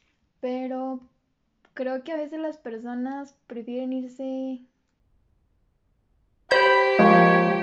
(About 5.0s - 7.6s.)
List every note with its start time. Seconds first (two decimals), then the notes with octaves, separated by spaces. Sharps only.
6.51 G4 C5 B5 G6
6.99 F3 G#3 A#3 C#5